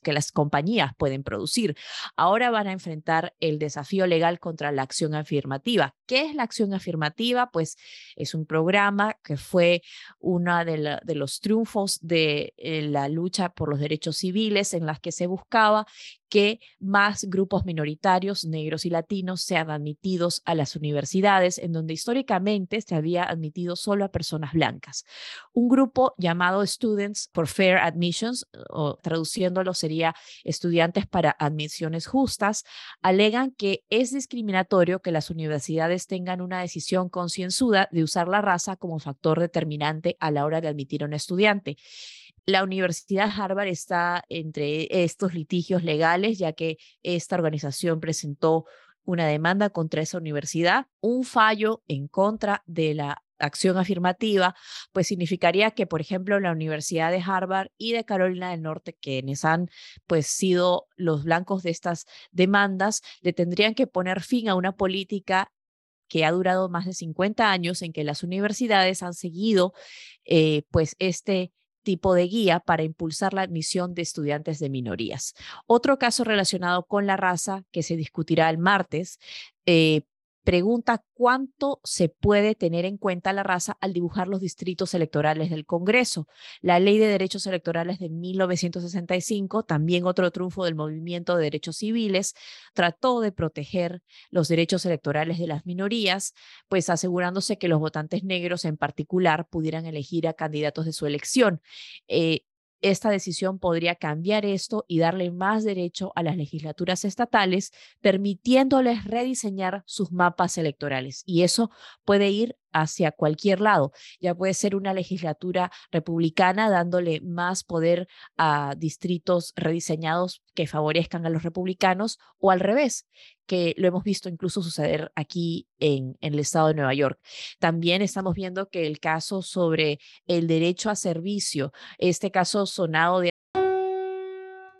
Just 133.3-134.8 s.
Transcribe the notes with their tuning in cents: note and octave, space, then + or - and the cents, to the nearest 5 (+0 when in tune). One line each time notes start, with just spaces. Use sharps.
F#4 +40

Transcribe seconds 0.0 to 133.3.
que las compañías pueden producir. Ahora van a enfrentar el desafío legal contra la acción afirmativa. ¿Qué es la acción afirmativa? Pues es un programa que fue uno de, los triunfos de eh, la lucha por los derechos civiles en las que se buscaba que más grupos minoritarios, negros y latinos, sean admitidos a las universidades, en donde históricamente se había admitido solo a personas blancas. Un grupo llamado Students for Fair Admissions, o traduciéndolo sería estudiantes para admisiones justas, alegan que es discriminatorio que las universidades tengan una decisión concienzuda de usar la raza como factor determinante a la hora de admitir a un estudiante. La Universidad Harvard está entre estos litigios legales, ya que esta organización presentó una demanda contra esa universidad, un fallo en contra de la acción afirmativa, pues significaría que, por ejemplo, la Universidad de Harvard y de Carolina del Norte, quienes han pues sido los blancos de estas demandas, le tendrían que poner fin a una política que ha durado más de 50 años en que las universidades han seguido eh, pues este tipo de guía para impulsar la admisión de estudiantes de minorías. Otro caso relacionado con la raza que se discutirá el martes eh, pregunta cuánto se puede tener en cuenta la raza al dibujar los distritos electorales del Congreso. La Ley de Derechos Electorales de 1965, también otro triunfo del movimiento de derechos civiles, trató de proteger los derechos electorales de las minorías, pues asegurándose que los votantes negros en particular pudieran elegir a candidatos de su elección. Eh, esta decisión podría cambiar esto y darle más derecho a las legislaturas estatales, permitiéndoles rediseñar sus mapas electorales. Y eso puede ir hacia cualquier lado. Ya puede ser una legislatura republicana dándole más poder a distritos rediseñados que favorezcan a los republicanos o al revés, que lo hemos visto incluso suceder aquí en, el estado de Nueva York. También estamos viendo que el caso sobre el derecho a servicio, este caso sonado de